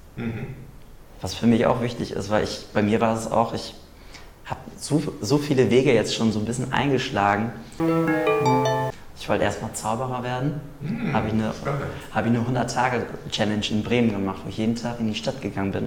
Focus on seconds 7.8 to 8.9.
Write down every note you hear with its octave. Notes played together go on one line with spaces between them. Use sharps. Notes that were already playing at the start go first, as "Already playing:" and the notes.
Already playing: E3
B4
D#3 D#4
A4
C3 A5
E5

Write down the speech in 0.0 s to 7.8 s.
Mhm. Was für mich auch wichtig ist, weil ich, bei mir war es auch, ich habe so, so viele Wege jetzt schon so ein bisschen eingeschlagen.